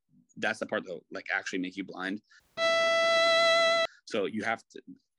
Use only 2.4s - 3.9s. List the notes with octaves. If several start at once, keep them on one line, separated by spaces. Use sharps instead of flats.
E5